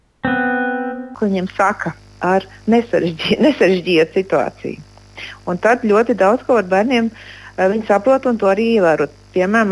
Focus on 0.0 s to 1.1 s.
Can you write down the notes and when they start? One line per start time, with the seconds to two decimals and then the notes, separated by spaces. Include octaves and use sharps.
0.25 B3 C4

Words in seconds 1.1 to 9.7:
ko viņiem saka ar nesarežģītu situāciju. Un tad ļoti daudz ko ar bērniem viņi saprot un to arī ievērot. Piemēram,